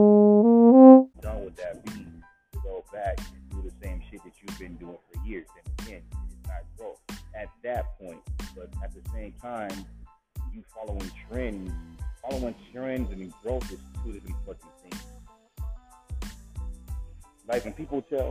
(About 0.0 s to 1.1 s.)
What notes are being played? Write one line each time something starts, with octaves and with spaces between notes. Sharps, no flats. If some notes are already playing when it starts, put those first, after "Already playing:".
Already playing: G#3
A#3
C4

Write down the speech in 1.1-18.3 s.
done would that be to go back and do the same shit that you've been doing for years? And again, it's not growth at that point. But at the same time, you following trends, following trends and growth is two different fucking things. Like when people tell